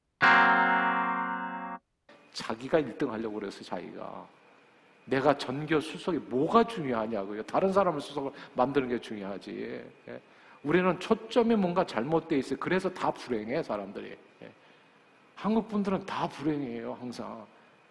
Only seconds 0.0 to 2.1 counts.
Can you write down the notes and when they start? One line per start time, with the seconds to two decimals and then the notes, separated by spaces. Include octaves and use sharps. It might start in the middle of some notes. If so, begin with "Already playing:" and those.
0.22 F#3 A#3 C4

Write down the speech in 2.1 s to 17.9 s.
자기가 1등 하려고 그래서 자기가. 내가 전교 수석이 뭐가 중요하냐고요. 다른 사람을 수석을 만드는 게 중요하지. 예. 우리는 초점이 뭔가 잘못돼 있어요. 그래서 다 불행해, 사람들이. 예. 한국 분들은 다 불행해요, 항상.